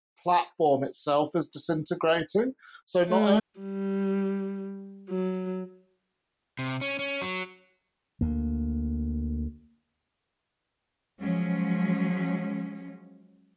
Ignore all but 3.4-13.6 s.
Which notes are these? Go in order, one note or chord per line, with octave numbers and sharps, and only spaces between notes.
G3
F#3
C3
C#4
C#4
F#3
D2 A#3
F3 F#3 G#3 C#4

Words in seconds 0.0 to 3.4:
platform itself is disintegrating. So not mm.